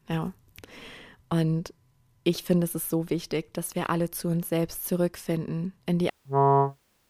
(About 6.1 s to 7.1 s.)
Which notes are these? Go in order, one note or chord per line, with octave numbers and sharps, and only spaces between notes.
C#3